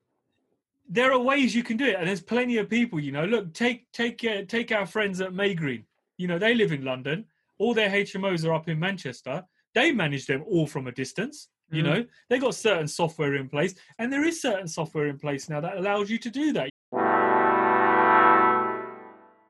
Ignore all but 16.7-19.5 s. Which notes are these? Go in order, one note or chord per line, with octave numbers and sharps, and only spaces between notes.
G2 B2 A3 E4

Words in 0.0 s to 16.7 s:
there are ways you can do it, and there's plenty of people. You know, look, take take uh, take our friends at Maygreen. You know, they live in London. All their HMOs are up in Manchester. They manage them all from a distance. You Mm. know, they got certain software in place, and there is certain software in place now that allows you to do that.